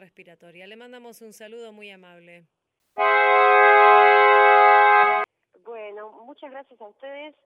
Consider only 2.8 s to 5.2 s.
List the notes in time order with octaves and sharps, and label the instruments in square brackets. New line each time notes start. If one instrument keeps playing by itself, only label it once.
[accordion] G#4 C5 E5 F#5 G#5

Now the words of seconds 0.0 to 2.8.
Respiratoria. Le mandamos un saludo muy amable.